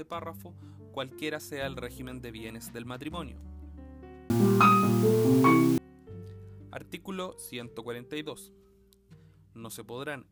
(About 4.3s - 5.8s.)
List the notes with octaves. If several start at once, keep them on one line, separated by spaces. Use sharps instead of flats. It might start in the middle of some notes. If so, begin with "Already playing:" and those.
Already playing: A#2
G3
G3 D#6
A#2
A3
C3
E3 C#6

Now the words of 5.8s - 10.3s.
Artículo 142 no se podrán